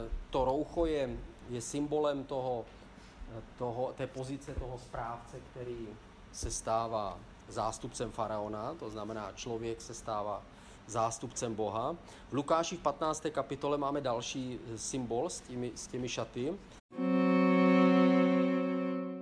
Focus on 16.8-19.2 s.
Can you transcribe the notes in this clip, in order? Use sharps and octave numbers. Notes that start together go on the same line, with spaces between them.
F#3 C4